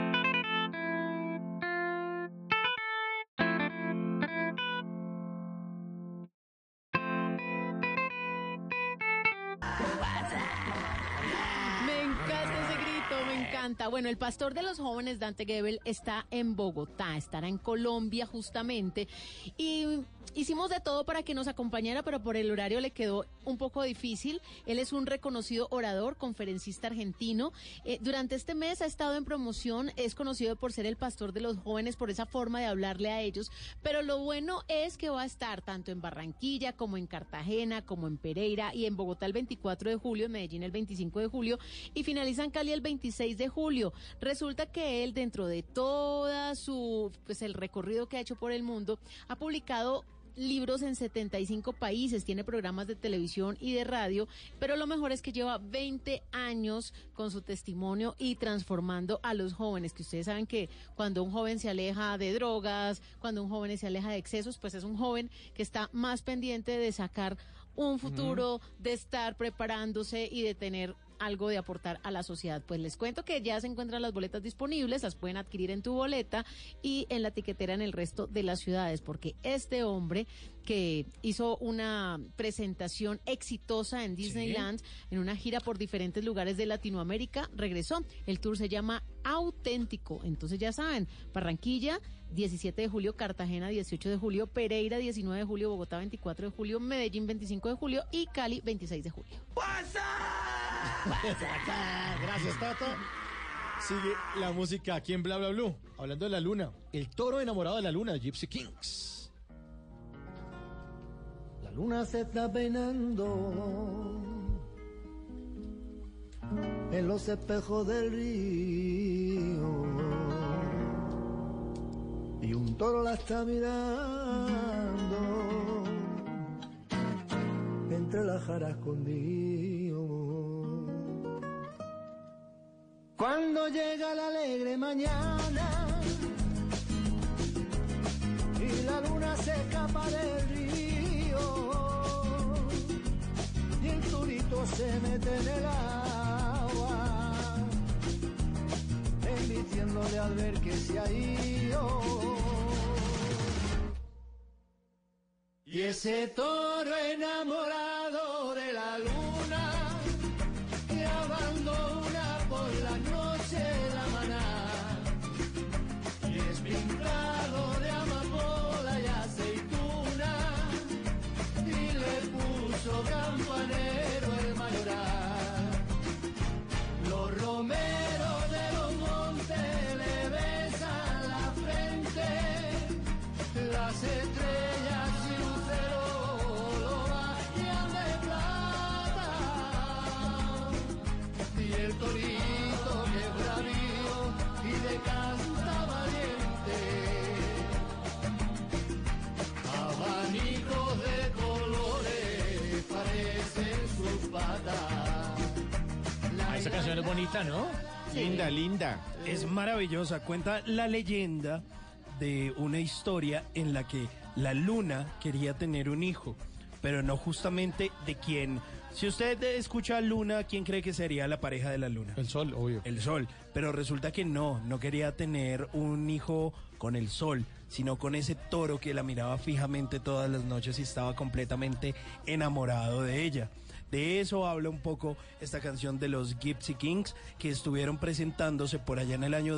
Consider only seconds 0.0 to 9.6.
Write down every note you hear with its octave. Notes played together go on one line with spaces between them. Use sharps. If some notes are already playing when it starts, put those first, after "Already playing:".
Already playing: F3 A3 C4
B4
C5
B4
A4
E4
F4
A4
B4
A4
F3 A3 C4 E4
D4
E4
D4
E4
B4
F3 A3 C4 C5
B4
B4
C5
B4
B4
A4
A4
G4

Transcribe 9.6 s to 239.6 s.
Bueno, el pastor de los jóvenes, Dante Gebel, está en Bogotá, estará en Colombia justamente. Y hicimos de todo para que nos acompañara, pero por el horario le quedó un poco difícil. Él es un reconocido orador, conferencista argentino. Eh, durante este mes ha estado en promoción, es conocido por ser el pastor de los jóvenes, por esa forma de hablarle a ellos. Pero lo bueno es que va a estar tanto en Barranquilla como en Cartagena, como en Pereira y en Bogotá el 24 de julio, en Medellín el 25 de julio y finaliza en Cali el 26 de julio. Resulta que él, dentro de toda su, pues el recorrido que ha hecho por el mundo, ha publicado libros en 75 países, tiene programas de televisión y de radio, pero lo mejor es que lleva 20 años con su testimonio y transformando a los jóvenes, que ustedes saben que cuando un joven se aleja de drogas, cuando un joven se aleja de excesos, pues es un joven que está más pendiente de sacar un futuro, de estar preparándose y de tener algo de aportar a la sociedad. Pues les cuento que ya se encuentran las boletas disponibles, las pueden adquirir en tu boleta y en la tiquetera en el resto de las ciudades, porque este hombre que hizo una presentación exitosa en Disneyland, en una gira por diferentes lugares de Latinoamérica, regresó. El tour se llama Auténtico. Entonces ya saben, Barranquilla, 17 de julio, Cartagena, 18 de julio, Pereira, 19 de julio, Bogotá, 24 de julio, Medellín, 25 de julio y Cali, 26 de julio. Gracias, Tata. Sigue la música aquí en Bla Bla Blue. Hablando de la luna. El toro enamorado de la luna, Gypsy Kings. La luna se está peinando en los espejos del río y un toro la está mirando entre las jaras escondido. Cuando llega la alegre mañana y la luna se escapa del río y el turito se mete en el agua emitiéndole al ver que se ha ido. Y ese toro enamorado de la luna es bonita, ¿no? Linda, linda. Es maravillosa. Cuenta la leyenda de una historia en la que la luna quería tener un hijo, pero no justamente de quien. Si usted escucha a Luna, ¿quién cree que sería la pareja de la luna? El sol, obvio. El sol. Pero resulta que no, no quería tener un hijo con el sol, sino con ese toro que la miraba fijamente todas las noches y estaba completamente enamorado de ella. De eso habla un poco esta canción de los Gypsy Kings que estuvieron presentándose por allá en el año